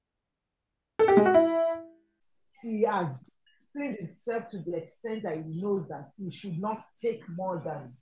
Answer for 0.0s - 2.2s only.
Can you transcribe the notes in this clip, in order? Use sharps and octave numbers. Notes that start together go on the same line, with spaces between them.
A4
G4
G#3
F#4
E4